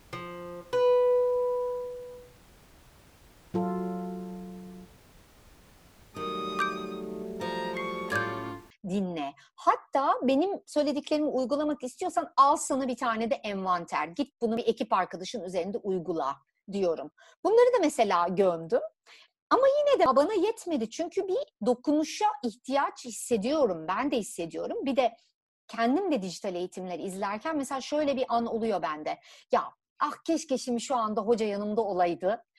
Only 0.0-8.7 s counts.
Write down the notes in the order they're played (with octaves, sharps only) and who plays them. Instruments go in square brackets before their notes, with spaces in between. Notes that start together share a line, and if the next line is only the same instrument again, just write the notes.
[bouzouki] F3
B4
[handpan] F#3 F4 A4
[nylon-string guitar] D#3 [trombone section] F#3 G3 A3 [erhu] D#6
[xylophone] D6 G6 D7
[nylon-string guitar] F3 [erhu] A#5
[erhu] C#6 [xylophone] C7
[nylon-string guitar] A2 C#4 D5 [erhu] F4 [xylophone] G6 G#6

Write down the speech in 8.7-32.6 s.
dinle. Hatta benim söylediklerimi uygulamak istiyorsan al sana bir tane de envanter. Git bunu bir ekip arkadaşın üzerinde uygula diyorum. Bunları da mesela gömdüm. Ama yine de bana yetmedi çünkü bir dokunuşa ihtiyaç hissediyorum. Ben de hissediyorum. Bir de kendim de dijital eğitimler izlerken mesela şöyle bir an oluyor bende. Ya ah keşke şimdi şu anda hoca yanımda olaydı.